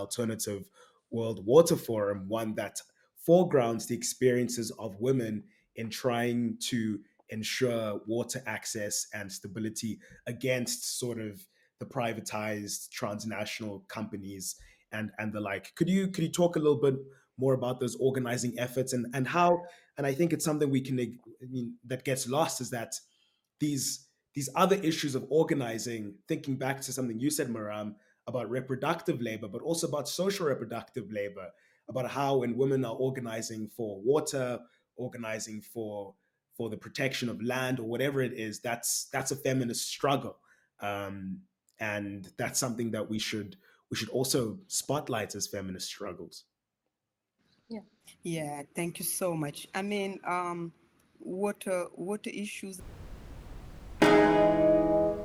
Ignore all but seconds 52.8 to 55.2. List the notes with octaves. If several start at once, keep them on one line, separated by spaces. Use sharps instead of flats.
E3 G3 G#3 D#4 G#4